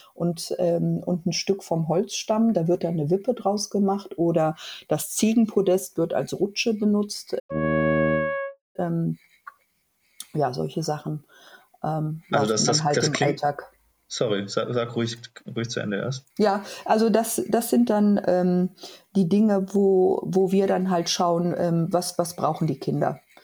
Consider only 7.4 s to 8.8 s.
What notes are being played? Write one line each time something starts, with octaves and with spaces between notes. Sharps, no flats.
D#2 C#5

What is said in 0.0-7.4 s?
und, ähm, und ein Stück vom Holzstamm, da wird dann eine Wippe draus gemacht oder das Ziegenpodest wird als Rutsche benutzt.